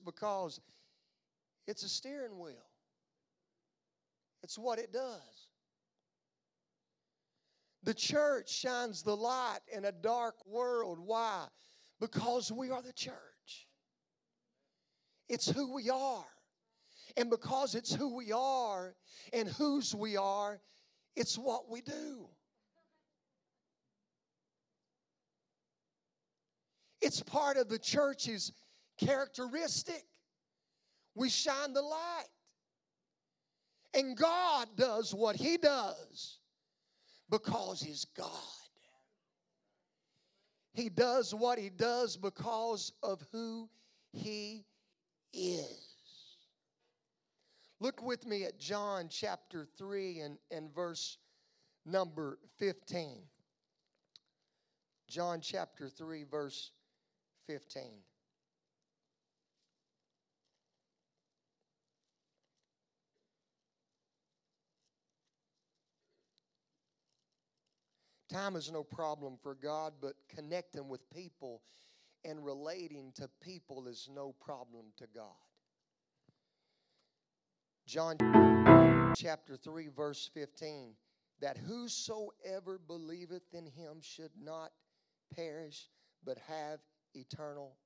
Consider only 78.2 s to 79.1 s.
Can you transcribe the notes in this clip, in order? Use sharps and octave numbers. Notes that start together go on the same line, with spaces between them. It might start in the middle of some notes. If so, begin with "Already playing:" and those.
Already playing: B2 A3 E4
B2 A3 E4
C2 C3 E3 B3 E4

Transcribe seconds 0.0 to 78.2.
because it's a steering wheel, it's what it does. The church shines the light in a dark world. Why? Because we are the church. It's who we are. And because it's who we are and whose we are, it's what we do. It's part of the church's characteristic we shine the light. And God does what He does because He's God. He does what He does because of who He is. Look with me at John chapter 3 and, and verse number 15. John chapter 3, verse 15. Time is no problem for God, but connecting with people and relating to people is no problem to God. John